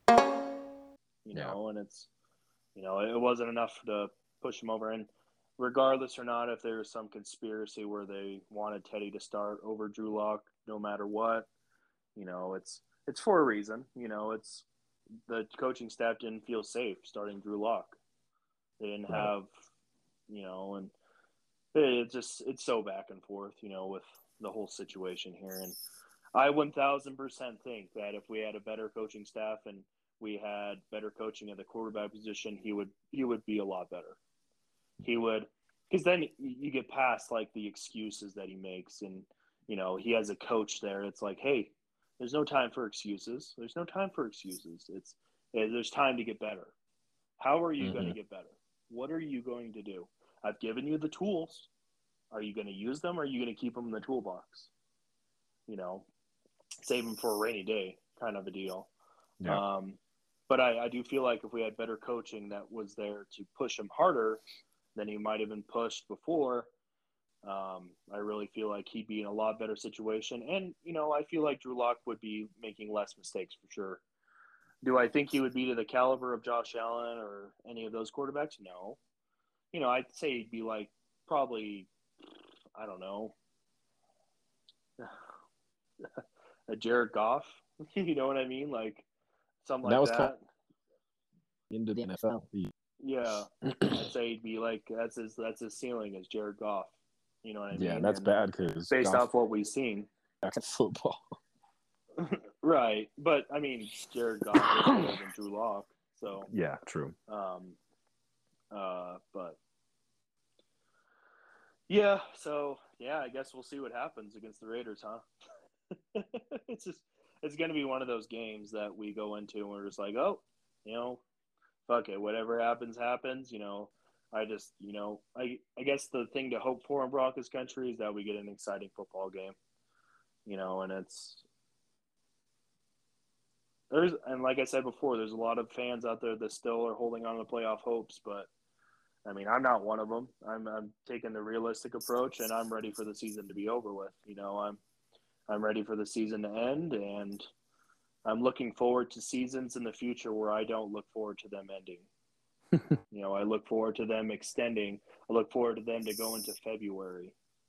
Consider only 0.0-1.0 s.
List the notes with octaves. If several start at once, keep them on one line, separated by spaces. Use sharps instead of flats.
A#3
C#4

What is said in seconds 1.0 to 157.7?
You Yeah. know, and it's you know it wasn't enough to push him over. And regardless or not, if there was some conspiracy where they wanted Teddy to start over Drew Lock, no matter what, you know, it's it's for a reason. You know, it's the coaching staff didn't feel safe starting Drew Lock. They didn't Right. have, you know, and it just it's so back and forth, you know, with the whole situation here. And I one thousand percent think that if we had a better coaching staff and we had better coaching at the quarterback position, he would he would be a lot better. He would because then you get past like the excuses that he makes, and you know he has a coach there. It's like, hey, there's no time for excuses. There's no time for excuses. It's eh, there's time to get better. How are you going to get better? What are you going to do? I've given you the tools. Are you going to use them? Or are you going to keep them in the toolbox? You know, save them for a rainy day, kind of a deal. Yeah. Um, but I, I do feel like if we had better coaching that was there to push him harder than he might have been pushed before, um, I really feel like he'd be in a lot better situation. And, you know, I feel like Drew Lock would be making less mistakes for sure. Do I think he would be to the caliber of Josh Allen or any of those quarterbacks? No. You know, I'd say he'd be like probably, I don't know, a Jared Goff. you know what I mean? Like something like That was that. kind Into the NFL. Yeah, I'd say he'd be like that's his that's his ceiling is Jared Goff. You know what I mean? Yeah, that's And bad because Based off what we've seen, in football. right? But I mean, Jared Goff is better than Drew Lock, so Yeah, true. um, uh, but yeah, so yeah, I guess we'll see what happens against the Raiders, huh? it's just it's going to be one of those games that we go into and we're just like, oh, you know, fuck it, whatever happens, happens. You know, I just, you know, I I guess the thing to hope for in Broncos country is that we get an exciting football game. You know, and it's there's and like I said before, there's a lot of fans out there that still are holding on to playoff hopes, but I mean, I'm not one of them. I'm I'm taking the realistic approach, and I'm ready for the season to be over with. You know, I'm I'm ready for the season to end, and I'm looking forward to seasons in the future where I don't look forward to them ending. you know, I look forward to them extending. I look forward to them to go into February.